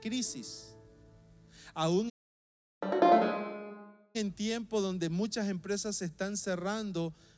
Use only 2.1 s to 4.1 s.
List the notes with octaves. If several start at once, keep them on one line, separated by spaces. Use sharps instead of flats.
G3
F#4
F4
A3
G#3